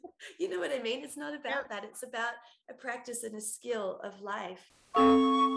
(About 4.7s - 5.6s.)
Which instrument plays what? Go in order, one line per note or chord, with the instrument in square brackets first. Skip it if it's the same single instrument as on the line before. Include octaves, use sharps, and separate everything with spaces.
[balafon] C4 A4 F5 [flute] C#6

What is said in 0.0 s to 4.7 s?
you know what I mean? It's not about that. It's about a practice and a skill of life.